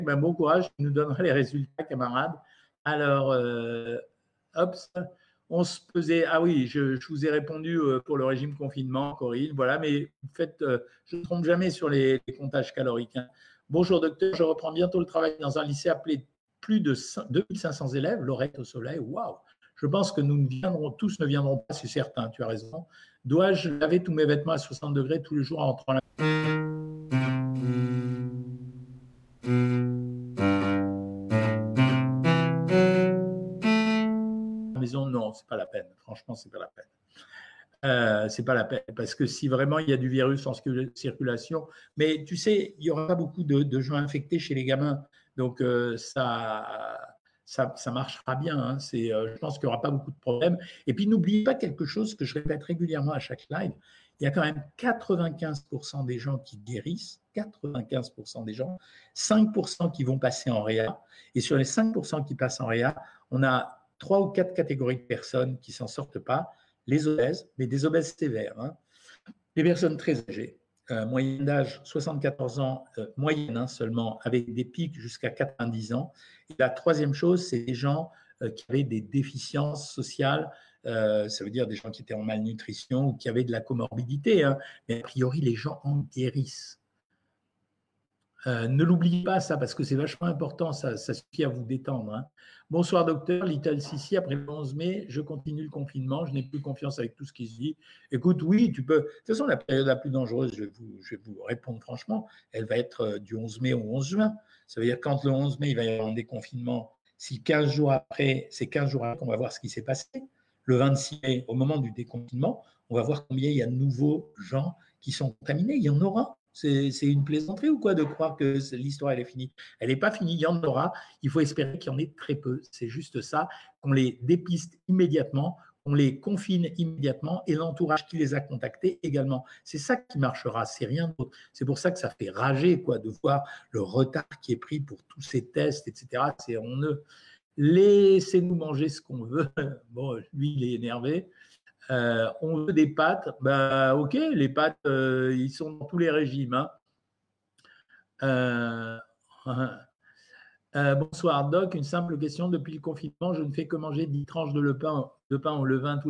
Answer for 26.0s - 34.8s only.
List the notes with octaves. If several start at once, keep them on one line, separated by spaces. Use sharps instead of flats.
D#3
C3
B2
B2
G2
A2
C3
E3
F#3
A3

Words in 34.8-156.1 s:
maison? Non, c'est pas la peine. Franchement, c'est pas la peine. Euh, c'est pas la peine parce que si vraiment il y a du virus en circulation, mais tu sais, il y aura beaucoup de, gens infectés chez les gamins, donc euh, ça, ça, marchera bien. Hein. Euh, je pense qu'il y aura pas beaucoup de problèmes. Et puis n'oubliez pas quelque chose que je répète régulièrement à chaque live, il y a quand même 95% des gens qui guérissent, 95% des gens, 5% qui vont passer en réa. Et sur les 5% qui passent en réa, on a trois ou quatre catégories de personnes qui s'en sortent pas. Les obèses, mais des obèses sévères. Hein. Les personnes très âgées, euh, moyenne d'âge 74 ans, euh, moyenne hein, seulement, avec des pics jusqu'à 90 ans. Et la troisième chose, c'est des gens euh, qui avaient des déficiences sociales euh, ça veut dire des gens qui étaient en malnutrition ou qui avaient de la comorbidité. Hein. Mais a priori, les gens en guérissent. Euh, ne l'oubliez pas ça parce que c'est vachement important, ça, ça, suffit à vous détendre. Hein. Bonsoir docteur, Little Sissi, après le 11 mai, je continue le confinement, je n'ai plus confiance avec tout ce qui se dit. Écoute, oui, tu peux. De toute façon, la période la plus dangereuse, je vais vous, je vais vous répondre franchement, elle va être euh, du 11 mai au 11 juin. Ça veut dire quand le 11 mai, il va y avoir un déconfinement, si 15 jours après, c'est 15 jours après qu'on va voir ce qui s'est passé le 26 mai, au moment du déconfinement, on va voir combien il y a de nouveaux gens qui sont contaminés. Il y en aura. C'est une plaisanterie ou quoi de croire que l'histoire elle est finie? Elle n'est pas finie, il y en aura. Il faut espérer qu'il y en ait très peu. C'est juste ça, qu'on les dépiste immédiatement, qu'on les confine immédiatement et l'entourage qui les a contactés également. C'est ça qui marchera, c'est rien d'autre. C'est pour ça que ça fait rager quoi de voir le retard qui est pris pour tous ces tests, etc. C'est on ne laissez-nous manger ce qu'on veut. Bon, lui, il est énervé. Euh, on veut des pâtes. Bah, ok, les pâtes, euh, ils sont dans tous les régimes. Hein. Euh, bonsoir Doc, une simple question. Depuis le confinement, je ne fais que manger 10 tranches de pain, au levain tous